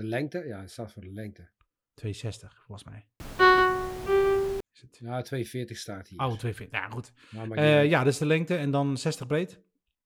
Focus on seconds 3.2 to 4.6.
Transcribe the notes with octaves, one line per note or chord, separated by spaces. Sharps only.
F#4
G4